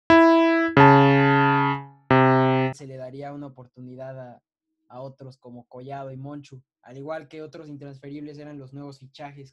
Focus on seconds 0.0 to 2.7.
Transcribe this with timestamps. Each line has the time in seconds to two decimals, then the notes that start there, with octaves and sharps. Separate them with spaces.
0.10 E4
0.77 C#3 A5
2.10 C3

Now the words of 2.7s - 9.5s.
se le daría una oportunidad a, a otros como Collado y Monchu, al igual que otros intransferibles eran los nuevos fichajes